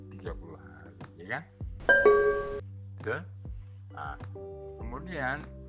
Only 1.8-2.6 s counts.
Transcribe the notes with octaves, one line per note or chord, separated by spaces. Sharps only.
C#5
G#4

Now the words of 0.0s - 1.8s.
30 hari. Ya kan?